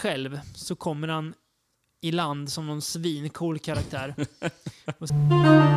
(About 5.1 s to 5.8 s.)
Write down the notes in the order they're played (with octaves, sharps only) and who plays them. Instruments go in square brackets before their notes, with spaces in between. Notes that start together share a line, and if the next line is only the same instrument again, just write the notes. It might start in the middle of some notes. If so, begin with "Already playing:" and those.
Already playing: [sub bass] D3
[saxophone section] F4
D#4
D4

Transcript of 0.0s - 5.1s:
själv så kommer han i land som någon svincool karaktär. och